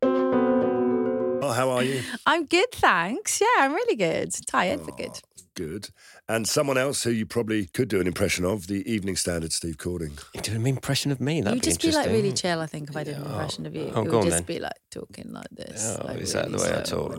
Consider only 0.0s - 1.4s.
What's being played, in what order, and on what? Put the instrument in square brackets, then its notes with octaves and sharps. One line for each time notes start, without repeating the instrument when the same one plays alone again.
[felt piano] C4 [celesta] F#4
[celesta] F#4
[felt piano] B3 [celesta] A4
[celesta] C5
[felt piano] B3 [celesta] F#4
[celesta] F#4
A4
C5
F#4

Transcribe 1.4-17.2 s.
How are you? I'm good, thanks. Yeah, I'm really good. Tired, but oh, good. Good. And someone else who you probably could do an impression of, the Evening Standard, Steve Cording. You do an impression of me? That'd You'd just be like really chill, I think, if I did an impression of you. Oh, it would on just then. be like talking like this. Oh, like is that the really way I talk?